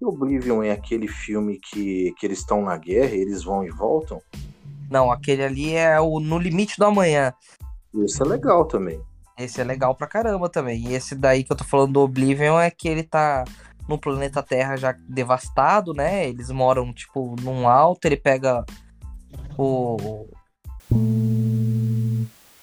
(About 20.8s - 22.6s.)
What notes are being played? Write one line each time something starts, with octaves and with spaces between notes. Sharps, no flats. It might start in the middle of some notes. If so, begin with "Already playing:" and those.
A#2 A3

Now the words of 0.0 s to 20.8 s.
Oblivion é aquele filme que, que eles estão na guerra, eles vão e voltam? Não, aquele ali é o No Limite do Amanhã. Esse é legal também. Esse é legal pra caramba também. E esse daí que eu tô falando do Oblivion é que ele tá no planeta Terra já devastado, né? Eles moram, tipo, num alto, ele pega o,